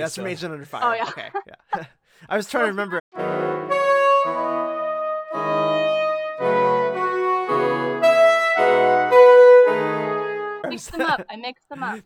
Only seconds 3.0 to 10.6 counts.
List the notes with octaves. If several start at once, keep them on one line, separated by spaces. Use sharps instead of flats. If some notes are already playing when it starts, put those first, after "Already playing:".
G#2 D#3 F#3 B3 E4 F#4
C#5
E3 B3 E4 D#5
D#3 G#3 C#4 E4 D#5
C#3 F#3 A3 B4
F#4
C#3 E3 B3 G#4
E5
B2 G#3 D#4 F#5
B4
D#3 A3 D#4 G#4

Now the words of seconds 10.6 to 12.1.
I I mixed them up. I mixed them up.